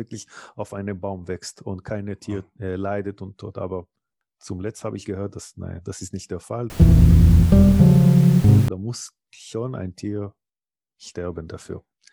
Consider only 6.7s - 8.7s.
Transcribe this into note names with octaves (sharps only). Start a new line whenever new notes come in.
D#1 A#1 F2 E3
E1 G3
C#3 F3 F#3
G#2 C3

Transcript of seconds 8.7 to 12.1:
Da muss schon ein Tier sterben dafür.